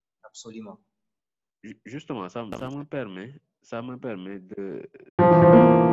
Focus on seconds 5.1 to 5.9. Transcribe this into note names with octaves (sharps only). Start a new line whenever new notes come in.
F3
E3
F3
A#3